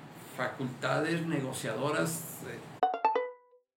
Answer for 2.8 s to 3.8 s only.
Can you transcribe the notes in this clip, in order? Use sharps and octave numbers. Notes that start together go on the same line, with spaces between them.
F#5
F5
A5
B4